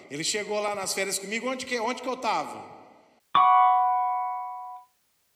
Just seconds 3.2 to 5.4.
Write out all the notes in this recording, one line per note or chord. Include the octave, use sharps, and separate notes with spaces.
F#5 B5 C#6 D6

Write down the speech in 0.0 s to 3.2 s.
ele chegou lá nas férias comigo, onde que, onde que eu estava?